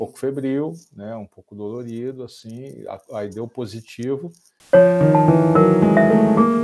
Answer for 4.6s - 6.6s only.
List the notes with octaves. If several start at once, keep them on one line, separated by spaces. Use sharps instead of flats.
F3 C#5
D#3
A5
E3
F#3 A#4
G#3
E5
A3
A#3 G#4